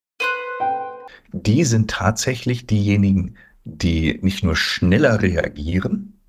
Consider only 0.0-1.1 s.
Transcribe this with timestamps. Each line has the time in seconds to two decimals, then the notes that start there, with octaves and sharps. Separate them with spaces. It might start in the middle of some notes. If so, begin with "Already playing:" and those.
0.20 B4 C5 F#6
0.60 G5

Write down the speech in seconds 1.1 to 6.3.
die sind tatsächlich diejenigen, die nicht nur schneller reagieren,